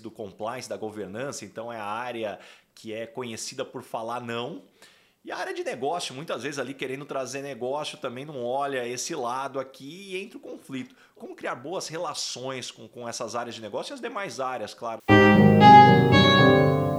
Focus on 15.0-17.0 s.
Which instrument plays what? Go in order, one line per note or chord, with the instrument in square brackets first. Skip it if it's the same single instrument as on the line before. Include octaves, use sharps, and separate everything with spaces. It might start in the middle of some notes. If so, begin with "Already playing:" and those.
[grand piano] G#2 [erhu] G4
[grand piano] D#3 F#3
[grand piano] C3 [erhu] G#4
[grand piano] D#3 F#3 A#3
[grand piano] G2 [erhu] C#5
[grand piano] D3 G3 C4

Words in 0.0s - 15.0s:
do compliance, da governança, então é a área que é conhecida por falar não. E a área de negócio, muitas vezes ali querendo trazer negócio, também não olha esse lado aqui e entra o conflito. Como criar boas relações com, com essas áreas de negócio e as demais áreas, claro,